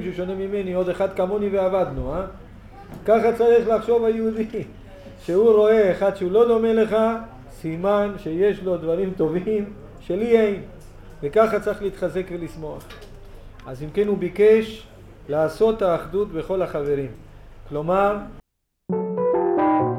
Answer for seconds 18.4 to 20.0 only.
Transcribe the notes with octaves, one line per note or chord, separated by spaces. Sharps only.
F#3 A4
B4
F4 G4 A5
D#4 D5 G5 B5
A#2 F#4 C5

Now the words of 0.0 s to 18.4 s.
שהוא שונה ממני, עוד אחד כמוני ועבדנו, אה? ככה צריך לחשוב היהודי, שהוא רואה אחד שהוא לא דומה לך, סימן שיש לו דברים טובים שלי אין. וככה צריך להתחזק ולשמוח. אז אם כן הוא ביקש לעשות האחדות בכל החברים. כלומר,